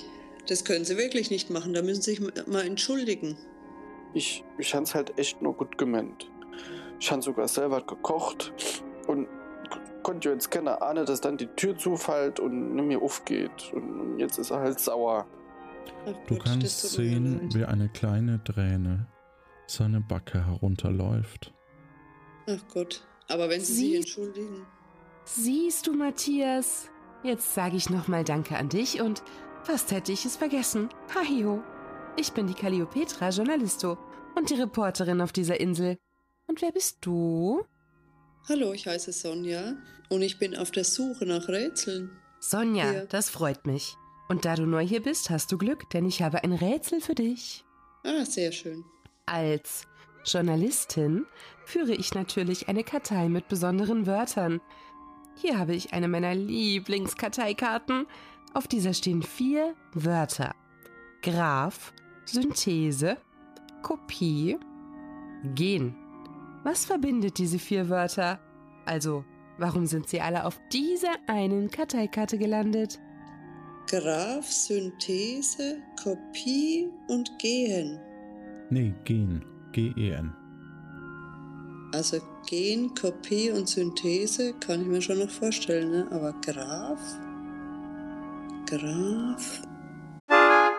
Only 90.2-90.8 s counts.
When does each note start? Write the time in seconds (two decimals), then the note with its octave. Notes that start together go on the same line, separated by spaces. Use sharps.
90.30 D4 F4 G#4 A5
90.50 G#5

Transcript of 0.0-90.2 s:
Das können sie wirklich nicht machen. Da müssen sie sich mal entschuldigen. Ich, ich habe es halt echt nur gut gemeint. Ich habe sogar selber gekocht und konnte jetzt keine ahnen, dass dann die Tür zufällt und mir aufgeht. Und, jetzt ist er halt sauer. Du kannst sehen, wie eine kleine Träne seine Backe herunterläuft. Ach Gott. Aber wenn sie sich entschuldigen. Siehst du, Matthias? Jetzt sage ich nochmal Danke an dich und fast hätte ich es vergessen. Hahiho. Ich bin die Calliopetra Journalisto und die Reporterin auf dieser Insel. Und wer bist du? Hallo, ich heiße Sonja und ich bin auf der Suche nach Rätseln. Sonja, Ja. das freut mich. Und da du neu hier bist, hast du Glück, denn ich habe ein Rätsel für dich. Ah, sehr schön. Als Journalistin führe ich natürlich eine Kartei mit besonderen Wörtern. Hier habe ich eine meiner Lieblingskarteikarten. Auf dieser stehen vier Wörter. Graph, Synthese, Kopie, Gen. Was verbindet diese vier Wörter? Also, warum sind sie alle auf dieser einen Karteikarte gelandet? Graph, Synthese, Kopie und Gehen. Nee, Gen. G-E-N. Also Gen, Kopie und Synthese kann ich mir schon noch vorstellen, ne? aber Graph? Graph?